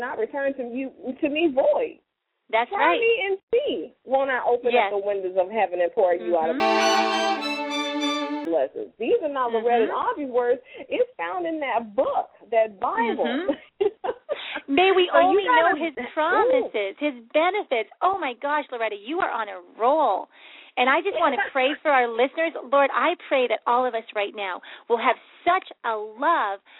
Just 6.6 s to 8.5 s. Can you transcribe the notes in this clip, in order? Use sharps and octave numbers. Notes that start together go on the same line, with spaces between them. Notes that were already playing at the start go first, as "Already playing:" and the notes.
Already playing: A3 E4 G4
F#6
G6
D4 A4 E6
D6
D6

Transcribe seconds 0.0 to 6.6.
not return to you to me void." That's Try right. me and see. Won't I open Yes. up the windows of heaven and pour you out a Mhm.